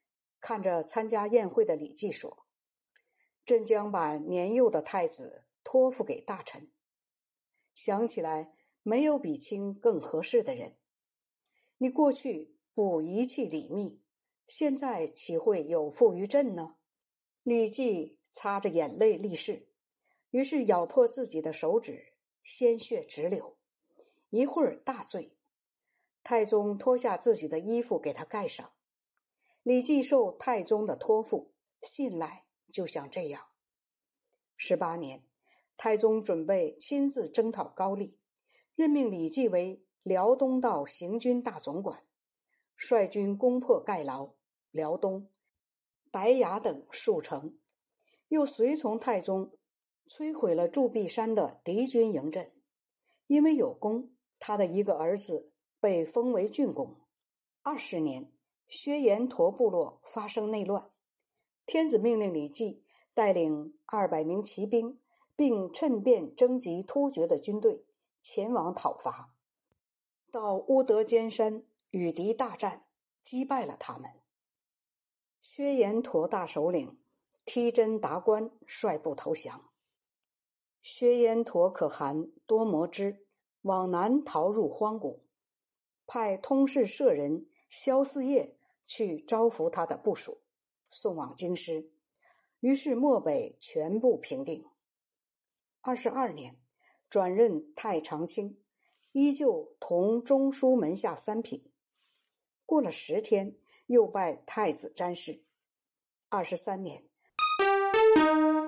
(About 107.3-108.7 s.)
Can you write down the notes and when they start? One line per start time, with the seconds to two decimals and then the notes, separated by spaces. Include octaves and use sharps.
107.39 D#6
107.59 G4
107.94 A4
108.16 D#4